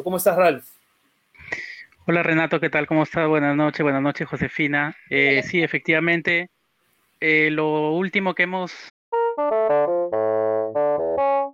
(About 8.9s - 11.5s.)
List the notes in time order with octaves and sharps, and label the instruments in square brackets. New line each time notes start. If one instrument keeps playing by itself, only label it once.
[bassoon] A#4
D4
A3
D3
F3
A2
D3
E2
C#4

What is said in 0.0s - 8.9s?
¿Cómo estás, Ralph? Hola Renato, ¿qué tal? ¿Cómo estás? Buenas noches, buenas noches Josefina. Eh, sí, efectivamente, eh, lo último que hemos